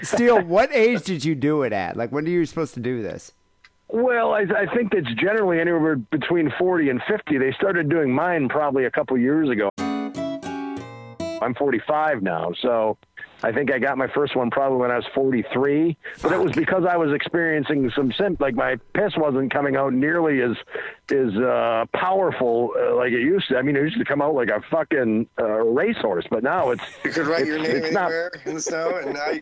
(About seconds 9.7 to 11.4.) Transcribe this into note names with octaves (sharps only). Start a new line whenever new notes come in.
A3 C#4 G#4 B4 D5 F#5
C#3 E4 E5
C#4 F#4 G4
A#2 C5
E4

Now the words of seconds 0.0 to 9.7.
Still, what age did you do it at? Like, when are you supposed to do this? Well, I, I think it's generally anywhere between 40 and 50. They started doing mine probably a couple years ago.